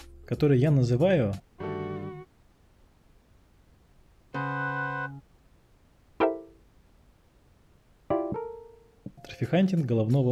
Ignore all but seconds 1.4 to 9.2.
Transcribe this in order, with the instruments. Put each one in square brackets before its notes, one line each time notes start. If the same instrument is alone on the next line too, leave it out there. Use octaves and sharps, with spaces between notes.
[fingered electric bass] G2 [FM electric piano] D3 D#3 [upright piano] G3 A3 A4 [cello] F#4
[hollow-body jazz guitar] C#3 [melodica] B4 C5 F#5
[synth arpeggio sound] E4 G4 A4 A#4 C5 E5
[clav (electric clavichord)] E4 F4 G4 D5
A4 A#4